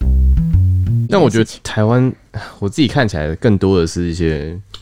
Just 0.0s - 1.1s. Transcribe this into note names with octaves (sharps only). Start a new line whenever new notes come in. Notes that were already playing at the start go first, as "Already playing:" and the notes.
C2
E3
F#2
A#2